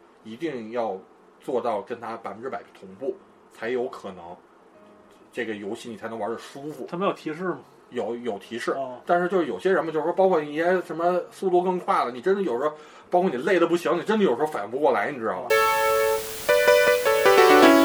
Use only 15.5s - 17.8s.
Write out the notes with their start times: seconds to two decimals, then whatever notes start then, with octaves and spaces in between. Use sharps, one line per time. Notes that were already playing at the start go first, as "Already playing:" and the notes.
Already playing: A4 C#5
16.49 B4 D5
16.68 B4 D5
16.87 B4 D5
17.06 A4 C#5
17.25 G4 B4
17.37 F#4 A4
17.50 D4 F#4
17.62 C#4 E4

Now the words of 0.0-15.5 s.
一定要做到跟它百分之百同步，才有可能这个游戏你才能玩的舒服。它没有提示吗？有有提示，哦，但是就是有些人嘛，就是说，包括一些什么速度更快了，你真的有时候，包括你累的不行，你真的有时候反应不过来，你知道吧？